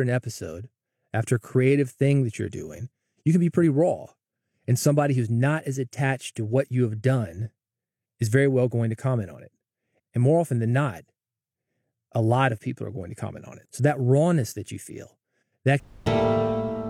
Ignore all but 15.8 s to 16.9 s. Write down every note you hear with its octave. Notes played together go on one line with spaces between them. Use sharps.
A2 G3 A3 A#3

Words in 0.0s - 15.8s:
an episode, after a creative thing that you're doing, you can be pretty raw. And somebody who's not as attached to what you have done is very well going to comment on it. And more often than not, a lot of people are going to comment on it. So that rawness that you feel, that